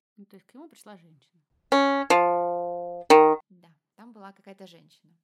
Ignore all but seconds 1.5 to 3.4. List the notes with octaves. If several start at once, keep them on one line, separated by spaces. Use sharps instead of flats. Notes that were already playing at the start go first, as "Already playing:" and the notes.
C#4
F3
D#3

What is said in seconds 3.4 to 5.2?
Да, там была какая-то женщина.